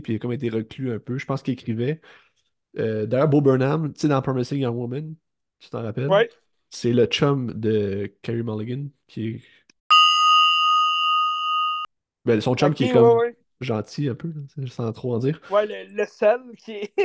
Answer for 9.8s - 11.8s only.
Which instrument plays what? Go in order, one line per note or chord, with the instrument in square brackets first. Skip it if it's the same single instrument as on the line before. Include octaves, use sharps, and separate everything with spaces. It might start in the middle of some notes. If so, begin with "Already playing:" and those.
[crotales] D#6 F7 F#7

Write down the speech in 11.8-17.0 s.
ben, son chum qui est comme ouais. gentil un peu, sans trop en dire. Ouais, le, le seul qui est.